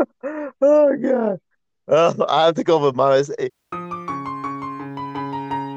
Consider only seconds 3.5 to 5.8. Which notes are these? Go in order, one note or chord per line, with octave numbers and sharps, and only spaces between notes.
F3 D#6
D6
C#3 C#6
C6
C#3 C#6
C6
C#3
B5
C#3 B5
A#5
C#3 A#5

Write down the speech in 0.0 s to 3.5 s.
oh god. Oh, I have to go with mine.